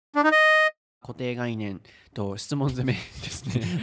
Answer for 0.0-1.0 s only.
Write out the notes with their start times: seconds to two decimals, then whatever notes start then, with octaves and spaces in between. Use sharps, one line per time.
0.15 D4
0.24 D#4
0.32 D#5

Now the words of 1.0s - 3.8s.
固定概念と質問攻めですね。